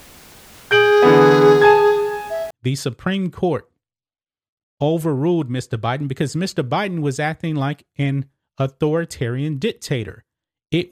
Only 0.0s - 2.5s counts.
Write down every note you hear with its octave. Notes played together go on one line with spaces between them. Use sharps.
G#4 G6 D7 F#7
D3 E3 B3
G#5 A5 G#6
E5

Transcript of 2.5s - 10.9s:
the Supreme Court overruled Mr. Biden because Mr. Biden was acting like an authoritarian dictator. It